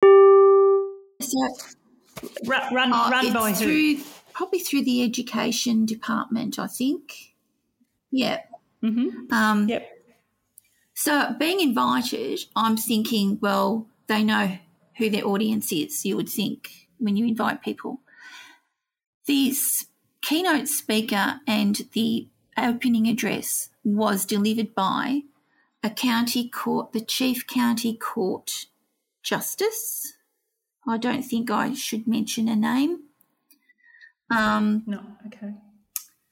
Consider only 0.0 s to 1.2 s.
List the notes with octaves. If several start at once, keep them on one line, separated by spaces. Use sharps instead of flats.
G4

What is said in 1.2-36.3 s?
So run, run, uh, run by through, who? Probably through the education department, I think. Yeah. Mm-hmm. Um, yep. So being invited, I'm thinking, well, they know who their audience is, you would think, when you invite people. The keynote speaker and the opening address was delivered by a county court, the chief county court justice. I don't think I should mention a name. Um, no, okay.